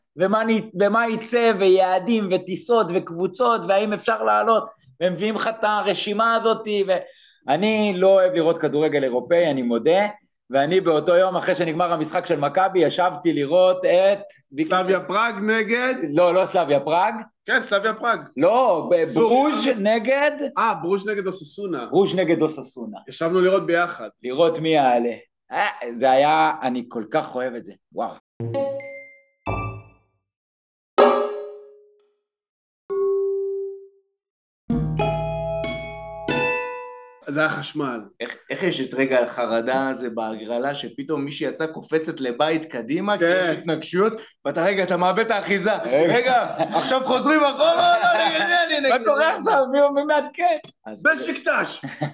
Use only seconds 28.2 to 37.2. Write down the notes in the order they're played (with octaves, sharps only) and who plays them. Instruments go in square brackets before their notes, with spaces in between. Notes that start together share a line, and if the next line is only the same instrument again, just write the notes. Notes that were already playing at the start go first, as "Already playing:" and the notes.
[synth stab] A#2
C#4
C7
A1 G2 D6 E7
[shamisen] G#4 C#5 D5
[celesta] G4
[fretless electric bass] A#1 D#3 A#3
[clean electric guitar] G#4 E5
[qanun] C#6
B4 A5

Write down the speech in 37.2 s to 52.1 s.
זה היה חשמל. איך, איך יש את רגע החרדה הזה בהגרלה, שפתאום מי שיצא קופצת לבית קדימה, כי כן. יש התנגשויות, ואתה רגע, אתה מאבד את האחיזה. רגע. רגע, עכשיו חוזרים אחורה, לא, נגד מי אני נגד מה קורה עכשיו? מי מעדכן? אז, בשקטש!